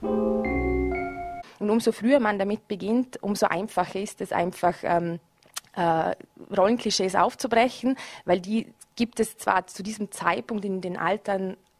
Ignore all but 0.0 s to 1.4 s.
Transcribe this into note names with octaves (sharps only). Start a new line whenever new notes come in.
A3 E4 G4 G#4 C5
B1 C#4 F#4 C7
F5 C#7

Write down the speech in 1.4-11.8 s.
Und umso früher man damit beginnt, umso einfacher ist es einfach, ähm, äh, Rollenklischees aufzubrechen, weil die gibt es zwar zu diesem Zeitpunkt in den Altern